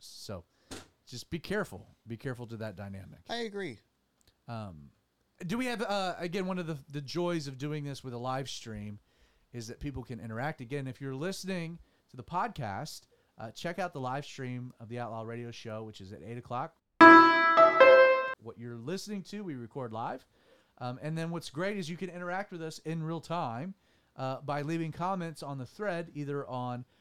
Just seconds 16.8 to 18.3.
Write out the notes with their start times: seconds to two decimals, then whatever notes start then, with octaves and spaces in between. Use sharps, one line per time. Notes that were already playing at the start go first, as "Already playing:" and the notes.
17.01 E4
17.57 E5
17.80 C5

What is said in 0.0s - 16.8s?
So just be careful. Be careful to that dynamic. I agree. Do we have uh, again one of the the joys of doing this with a live stream is that people can interact. Again, if you're listening to the podcast, uh, check out the live stream of the Outlaw Radio Show, which is at eight o'clock.